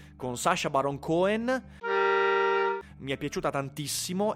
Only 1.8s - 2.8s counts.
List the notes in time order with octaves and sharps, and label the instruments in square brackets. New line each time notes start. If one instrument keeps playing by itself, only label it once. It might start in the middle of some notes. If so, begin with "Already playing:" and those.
[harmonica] G3 A#4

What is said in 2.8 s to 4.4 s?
Mi è piaciuta tantissimo.